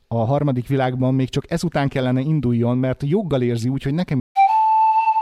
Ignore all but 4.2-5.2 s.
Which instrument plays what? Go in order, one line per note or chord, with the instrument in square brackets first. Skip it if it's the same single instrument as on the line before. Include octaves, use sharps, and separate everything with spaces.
[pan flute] G5
A5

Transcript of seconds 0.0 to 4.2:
a harmadik világban még csak ezután kellene induljon, mert joggal érzi úgy, hogy nekem